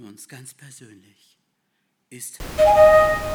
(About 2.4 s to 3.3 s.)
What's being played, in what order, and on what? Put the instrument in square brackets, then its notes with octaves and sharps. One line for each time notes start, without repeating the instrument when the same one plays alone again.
[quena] D#5
G#5
D#5